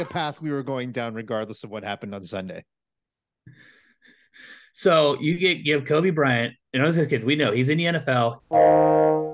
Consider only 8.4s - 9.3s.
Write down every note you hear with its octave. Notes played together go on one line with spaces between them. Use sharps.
D#3 C5 D#5 F5